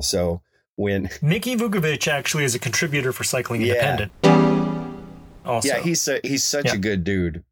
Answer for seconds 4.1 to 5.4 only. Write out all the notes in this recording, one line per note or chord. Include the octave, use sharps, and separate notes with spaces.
E3 G3 B3 C#4 G4 G#4